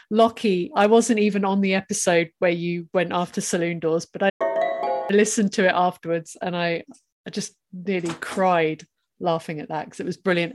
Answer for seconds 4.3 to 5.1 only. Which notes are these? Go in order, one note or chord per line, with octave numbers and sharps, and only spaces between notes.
E4 G4 C#5 E5
E5
F5
G4 C5 G#5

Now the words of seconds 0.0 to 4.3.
Lockie, I wasn't even on the episode where you went after saloon doors, but I